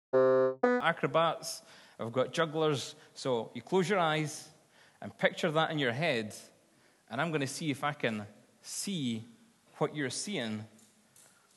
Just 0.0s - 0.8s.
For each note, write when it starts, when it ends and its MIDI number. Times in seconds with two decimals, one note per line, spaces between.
0.13 0.47 48
0.63 0.77 59